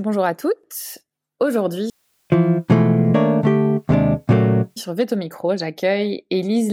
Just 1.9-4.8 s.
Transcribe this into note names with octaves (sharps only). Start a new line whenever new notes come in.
E3 F3
B2 E3 F3 G#3 A3
D#3 A3 A#3 D4 A#4 C#5
D3 A3 G4
D#2 C3 G#3 D4
A#2 C#3 F#3 A3 A#3